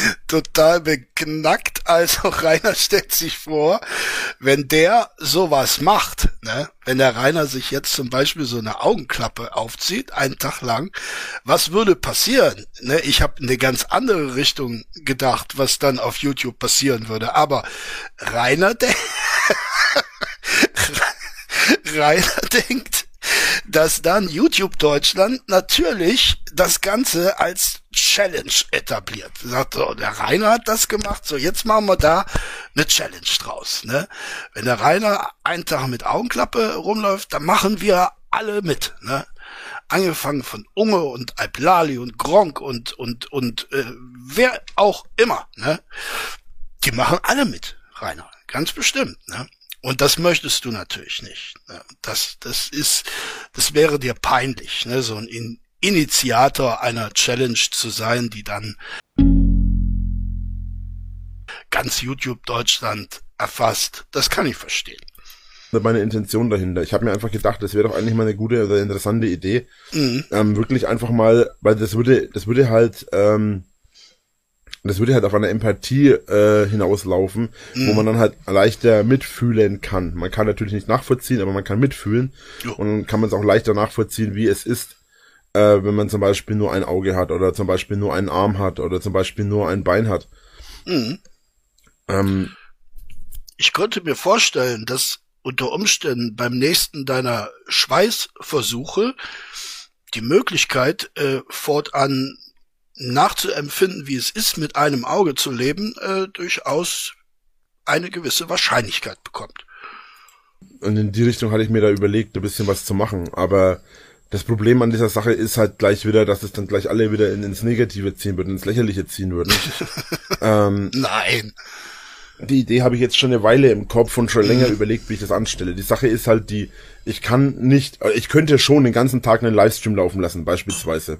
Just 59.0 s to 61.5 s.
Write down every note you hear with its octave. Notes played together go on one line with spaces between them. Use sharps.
F1 C#4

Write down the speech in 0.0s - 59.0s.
total beknackt? Also Rainer stellt sich vor, wenn der sowas macht, ne, wenn der Rainer sich jetzt zum Beispiel so eine Augenklappe aufzieht, einen Tag lang, was würde passieren? Ne, ich habe eine ganz andere Richtung gedacht, was dann auf YouTube passieren würde. Aber Rainer, der Rainer denkt, dass dann YouTube Deutschland natürlich das Ganze als Challenge etabliert. Sagt so, der Rainer hat das gemacht, so jetzt machen wir da eine Challenge draus. Ne? Wenn der Rainer einen Tag mit Augenklappe rumläuft, dann machen wir alle mit. Ne? Angefangen von Unge und Alplali und Gronk und und und äh, wer auch immer. Ne? Die machen alle mit, Rainer, ganz bestimmt. Ne? Und das möchtest du natürlich nicht. Ne? Das, das ist, das wäre dir peinlich, ne? so ein Initiator einer Challenge zu sein, die dann